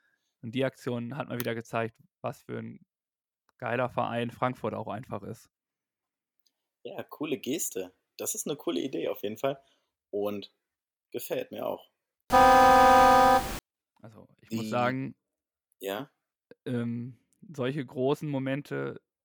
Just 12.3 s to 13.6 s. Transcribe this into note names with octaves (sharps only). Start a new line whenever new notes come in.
B3 C4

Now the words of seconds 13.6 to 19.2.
Also ich die, muss sagen, ja, ähm, solche großen Momente